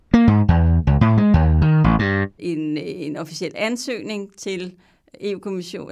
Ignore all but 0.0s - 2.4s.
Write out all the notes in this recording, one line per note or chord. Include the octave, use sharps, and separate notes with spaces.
A#3
G#2
E2
C#2
A2
G#3
D#2
D#3
A1
G2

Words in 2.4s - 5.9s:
en, øh, en officiel ansøgning til EU-kommission,